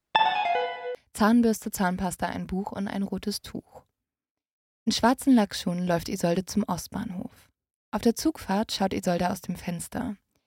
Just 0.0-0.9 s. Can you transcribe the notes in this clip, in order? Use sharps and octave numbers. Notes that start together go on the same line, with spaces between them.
A5
F#5
G#5
F5
B4